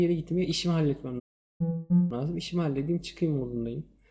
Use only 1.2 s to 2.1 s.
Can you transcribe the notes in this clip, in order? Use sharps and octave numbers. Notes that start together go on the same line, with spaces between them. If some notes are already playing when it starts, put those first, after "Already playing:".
E3
F3